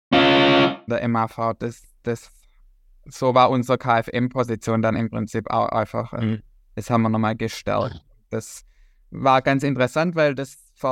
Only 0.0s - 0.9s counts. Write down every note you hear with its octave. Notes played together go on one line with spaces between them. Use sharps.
C#4 F4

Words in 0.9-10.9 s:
der MAV, das, das, so war unsere KFM-Position dann im Prinzip auch einfach, äh, mhm. das haben wir nochmal gestärkt. Das, war ganz interessant, weil das vor